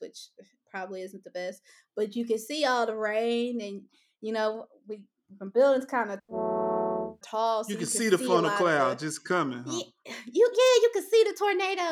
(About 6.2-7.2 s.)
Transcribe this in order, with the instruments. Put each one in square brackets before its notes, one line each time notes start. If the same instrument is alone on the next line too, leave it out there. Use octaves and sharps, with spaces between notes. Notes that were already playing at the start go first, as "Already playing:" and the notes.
[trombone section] E2 F#3 A3